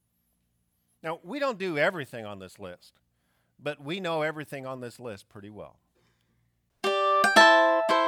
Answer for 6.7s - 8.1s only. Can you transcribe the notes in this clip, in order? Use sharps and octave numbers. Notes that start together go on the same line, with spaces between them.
G4 D5
G5
E4 C5 E5 A5
E4 A4 C5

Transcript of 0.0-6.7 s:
Now, we don't do everything on this list. But we know everything on this list pretty well.